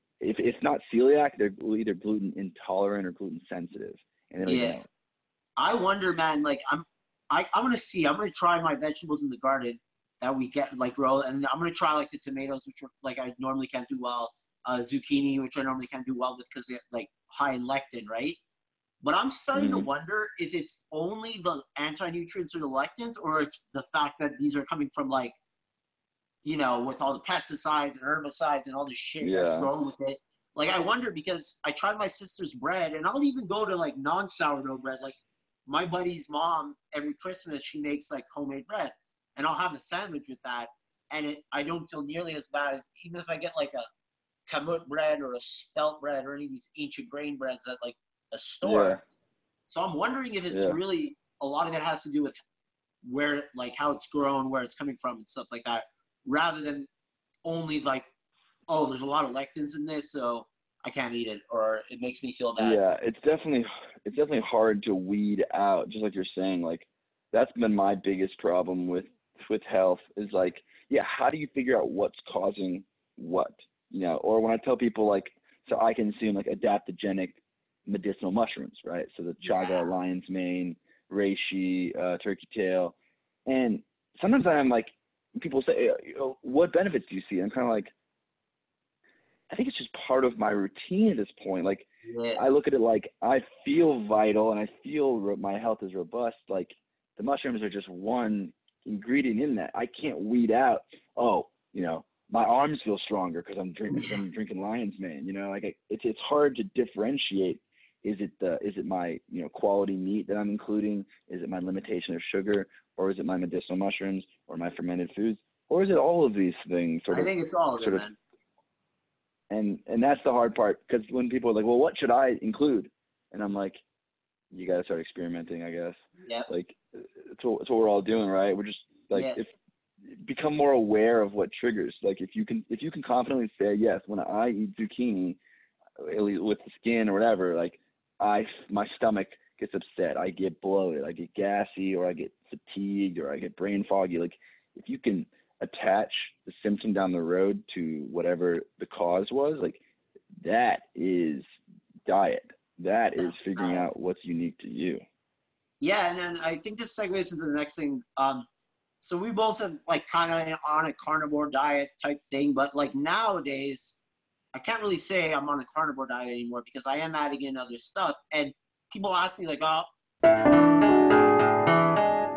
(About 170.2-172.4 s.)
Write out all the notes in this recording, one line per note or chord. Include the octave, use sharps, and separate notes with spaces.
A2 E4
D4
E3
G#3
F#4
A2 G#4
A2
E3
G#3